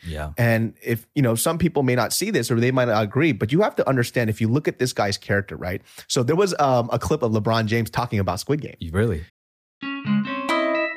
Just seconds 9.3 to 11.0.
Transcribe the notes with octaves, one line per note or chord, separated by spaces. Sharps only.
C#4
C#3 G#3
C4 C#4
E4 D#5
E5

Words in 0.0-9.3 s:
Yeah. And if, you know, some people may not see this or they might not agree, but you have to understand if you look at this guy's character, right? So there was um, a clip of LeBron James talking about Squid Game. Really?